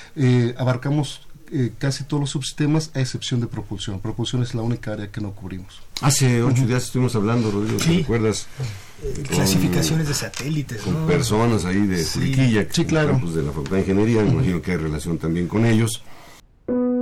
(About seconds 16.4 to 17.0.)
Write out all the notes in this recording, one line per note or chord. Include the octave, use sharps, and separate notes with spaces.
B3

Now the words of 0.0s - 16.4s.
Eh, abarcamos eh, casi todos los subsistemas a excepción de propulsión. Propulsión es la única área que no cubrimos. Hace ocho días estuvimos hablando, Rodrigo, ¿te recuerdas? Eh, clasificaciones de satélites. Con personas ahí de sí. sí, claro. de la Facultad de Ingeniería, me imagino que hay relación también con ellos.